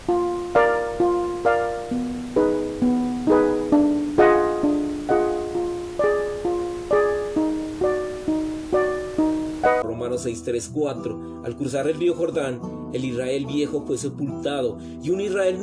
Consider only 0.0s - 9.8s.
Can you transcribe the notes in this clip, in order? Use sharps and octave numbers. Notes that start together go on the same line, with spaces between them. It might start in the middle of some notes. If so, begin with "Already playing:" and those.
F4
A#4 D5 F5
F4
A#4 D5 F5
B3
D#4 G#4 B4
B3
D#4 G#4 B4
D4
F4 G#4 D#5 F#5
D4
F4 G#4 D#5 F#5
F4
G#4 D5
F4
G#4 D5
D#4
F#4 D5
D#4
F#4 D5
D#4
B4 D#5 F#5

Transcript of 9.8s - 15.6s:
Romanos 6, 3, 4. Al cruzar el río Jordán, el Israel viejo fue sepultado y un Israel